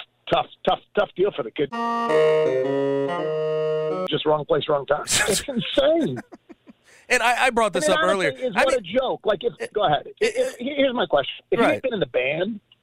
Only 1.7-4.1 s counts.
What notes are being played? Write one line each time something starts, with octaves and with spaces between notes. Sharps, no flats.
A#3
D#3
C3
C#3
F3
D#3
F#3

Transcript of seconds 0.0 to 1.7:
tough, tough, tough deal for the kid.